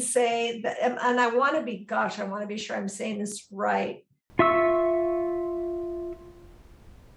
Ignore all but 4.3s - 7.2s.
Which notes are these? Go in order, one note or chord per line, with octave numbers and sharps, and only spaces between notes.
F4 E5 C#6 E6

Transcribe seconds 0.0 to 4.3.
say that, and I want to be, gosh, I want to be sure I'm saying this right.